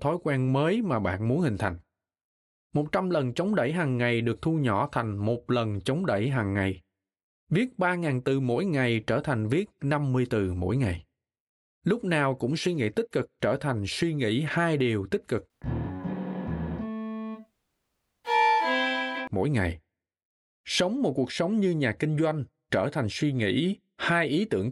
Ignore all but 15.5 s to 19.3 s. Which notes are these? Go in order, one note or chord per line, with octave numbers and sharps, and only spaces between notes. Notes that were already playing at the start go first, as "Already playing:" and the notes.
D2 A#2 D#3
F#2
D3 F#3 G3
D#2 A2 E3
A3
A#4 A5
C4 E4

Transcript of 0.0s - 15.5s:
thói quen mới mà bạn muốn hình thành. Một trăm lần chống đẩy hàng ngày được thu nhỏ thành một lần chống đẩy hàng ngày. Viết ba ngàn từ mỗi ngày trở thành viết năm mươi từ mỗi ngày. Lúc nào cũng suy nghĩ tích cực trở thành suy nghĩ hai điều tích cực